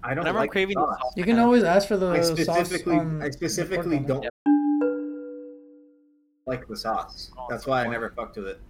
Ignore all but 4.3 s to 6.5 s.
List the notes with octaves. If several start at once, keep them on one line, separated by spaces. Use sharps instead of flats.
D4
B4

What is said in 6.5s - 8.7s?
like the sauce. That's why I never fucked with it.